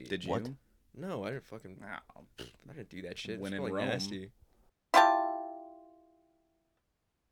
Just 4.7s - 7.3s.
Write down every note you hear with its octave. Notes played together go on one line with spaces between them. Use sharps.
E4 F4 G4 A5